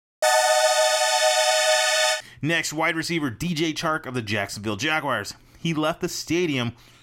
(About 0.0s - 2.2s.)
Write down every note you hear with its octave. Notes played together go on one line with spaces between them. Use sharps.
D#5 F#5 A5 A6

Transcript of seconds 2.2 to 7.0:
Next, wide receiver DJ Chark of the Jacksonville Jaguars. He left the stadium